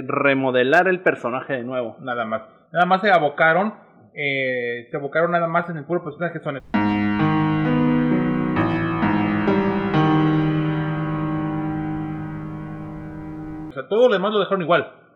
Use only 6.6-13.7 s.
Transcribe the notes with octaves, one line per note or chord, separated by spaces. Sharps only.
G#2
D#3
B3
F#3
A1
G#2
G3
D#3